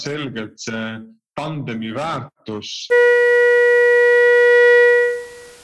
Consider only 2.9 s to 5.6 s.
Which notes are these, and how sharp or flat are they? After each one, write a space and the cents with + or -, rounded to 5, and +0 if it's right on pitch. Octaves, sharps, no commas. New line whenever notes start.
B4 -40